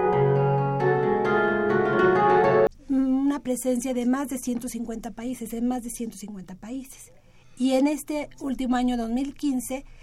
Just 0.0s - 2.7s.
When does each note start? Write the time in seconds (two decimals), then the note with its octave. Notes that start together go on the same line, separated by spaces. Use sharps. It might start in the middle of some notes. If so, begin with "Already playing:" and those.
Already playing: F#3 F#4 G#4 B4
0.13 C#3
0.35 C#4
0.58 C#4
0.80 B2 F#4 A4
1.03 G#3
1.24 A3 F4 G#4
1.48 G#2
1.69 A3 F#4
1.85 F4
1.93 F#3
1.99 F#4
2.15 C#4 F4 G#4
2.30 F#4 A4
2.37 A3
2.44 A4 C#5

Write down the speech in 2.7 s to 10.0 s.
una presencia de más de 150 países, en más de 150 países. Y en este último año 2015